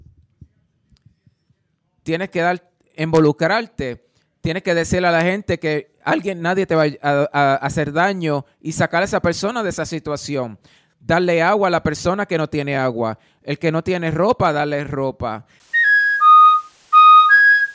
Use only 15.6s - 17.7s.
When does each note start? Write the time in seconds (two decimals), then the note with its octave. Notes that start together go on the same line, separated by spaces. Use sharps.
15.73 A#6
15.84 G#6
16.20 D#6
16.92 D#6
17.29 G#6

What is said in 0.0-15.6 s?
Tienes que dar, involucrarte. Tienes que decirle a la gente que alguien, nadie te va a, hacer daño y sacar a esa persona de esa situación. Darle agua a la persona que no tiene agua. El que no tiene ropa, darle ropa.